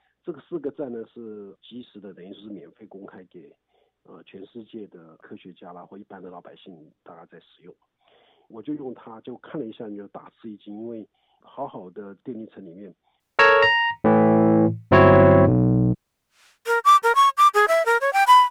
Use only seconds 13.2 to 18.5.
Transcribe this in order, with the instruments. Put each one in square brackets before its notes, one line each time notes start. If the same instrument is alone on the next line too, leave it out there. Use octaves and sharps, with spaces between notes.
[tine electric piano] A4 A#4 C#5 A#5 E6 G#6
A#5
A2 E3
G1 F#3 C4 E4 C#5
B1
[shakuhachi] A#4
D6
A#4
C#6
D6
G#4
E5
A#4
C#5
G5
B5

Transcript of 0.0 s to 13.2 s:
这个四个站呢是及时的，等于是免费公开给呃全世界的科学家啦或一般的老百姓大家在使用。我就用它，就看了一下，就大吃一惊，因为好好的电力层里面，